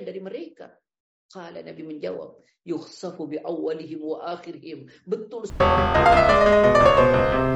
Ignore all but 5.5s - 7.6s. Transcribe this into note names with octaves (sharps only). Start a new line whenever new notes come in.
E1 C#5
E1
C#2 D#5
F5
C#2 E5
G#3 D5
D#5
G#3
D#5
B2 D#5
D5
C#2 C#5
B2 C5
C#2
C3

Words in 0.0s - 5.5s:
dari mereka. Kala Nabi menjawab, yukhsafu bi awalihim wa akhirihim. Betul